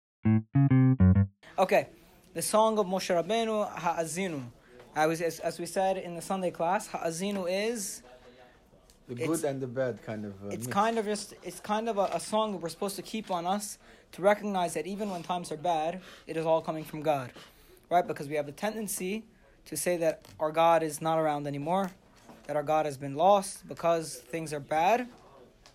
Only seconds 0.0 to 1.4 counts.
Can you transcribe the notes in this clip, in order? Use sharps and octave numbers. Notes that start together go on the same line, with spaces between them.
A2
C#3
C3
F#2
G2